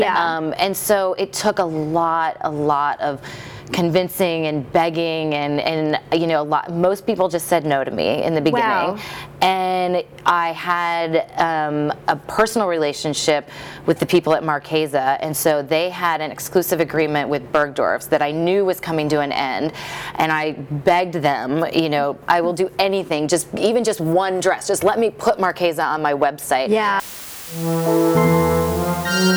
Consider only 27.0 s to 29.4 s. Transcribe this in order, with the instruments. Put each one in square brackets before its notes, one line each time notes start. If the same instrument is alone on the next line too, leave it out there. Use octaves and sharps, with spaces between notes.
[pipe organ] E3
[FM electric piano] E4 A4
E2 A4 C6
[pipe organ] F3
[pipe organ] F#3 F6 G6 [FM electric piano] A#6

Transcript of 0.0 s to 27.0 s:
Yeah. Um, and so it took a lot, a lot of convincing and begging and, and you know a lot most people just said no to me in the beginning Wow. and i had um, a personal relationship with the people at Marchesa and so they had an exclusive agreement with bergdorf's that i knew was coming to an end and i begged them you know i will do anything just even just one dress just let me put Marchesa on my website Yeah.